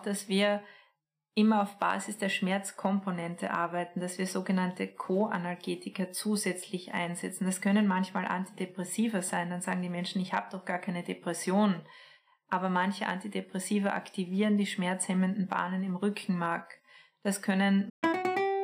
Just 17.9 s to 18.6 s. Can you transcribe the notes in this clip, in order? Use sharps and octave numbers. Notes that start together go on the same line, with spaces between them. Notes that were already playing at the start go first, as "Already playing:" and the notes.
E4
F#4
F#4
G4